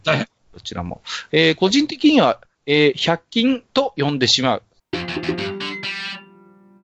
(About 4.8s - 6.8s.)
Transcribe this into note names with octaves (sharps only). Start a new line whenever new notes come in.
F2 F3
E2
F3
E2
F3
G2 G3
D3
G3